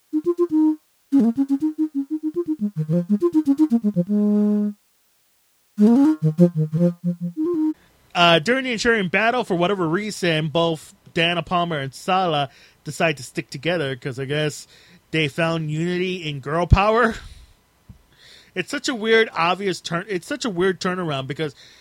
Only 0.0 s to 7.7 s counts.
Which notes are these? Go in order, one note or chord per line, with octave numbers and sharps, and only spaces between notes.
D#4
F4
F4
D#4
C#4
G#3
A#3
C#4
C#4
D#4
D#4
C#4
D#4
D#4
F4
D#4
G#3
D#3
D#3
F3
G#3
F4
D#4
C#4
D#4
A#3
G#3
F3
G#3
G#3
A#3
C#4
D#4
D#3
F3
D#3
D#3
F3
F3
F3
D#4
F4
D#4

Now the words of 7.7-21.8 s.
Uh, during the ensuing battle, for whatever reason, both Diana Palmer and Sala decide to stick together because I guess they found unity in girl power. It's such a weird, obvious turn. It's such a weird turnaround because